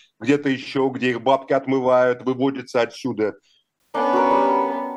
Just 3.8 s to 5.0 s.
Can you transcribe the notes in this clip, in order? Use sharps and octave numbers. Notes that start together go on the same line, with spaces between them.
B3 C#4 D4
F#4 A#4
G3